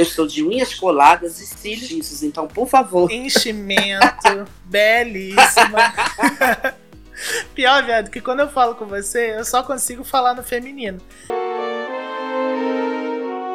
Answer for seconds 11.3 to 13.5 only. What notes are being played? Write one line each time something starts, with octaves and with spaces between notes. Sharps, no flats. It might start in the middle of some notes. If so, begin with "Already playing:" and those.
Already playing: A#3 F#4 A4
D5
C4 D#4 A4 C5
A#4
F#4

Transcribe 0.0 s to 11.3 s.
estou de unhas coladas e cílios Então, por favor. Enchimento, belíssima. Pior, viado, que quando eu falo com você, eu só consigo falar no feminino.